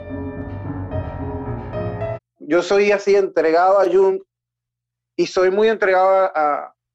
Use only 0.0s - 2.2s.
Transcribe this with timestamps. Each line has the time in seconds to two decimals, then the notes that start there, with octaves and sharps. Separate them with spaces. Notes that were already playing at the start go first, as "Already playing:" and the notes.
Already playing: F#1 D5
0.09 F2 C#3
0.37 G1
0.64 F#2 D3
0.91 F1 D#5
1.19 F2 C#3
1.45 A#1
1.73 G#2 F3 D#5
2.01 E5